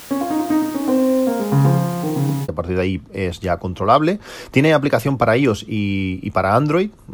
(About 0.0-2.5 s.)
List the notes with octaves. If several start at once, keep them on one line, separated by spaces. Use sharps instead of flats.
C#4
F4
D#4
F4
D#4
D#4
C#4
C4
A#3
G#3
C#3
F3
D#3
C#3
C#3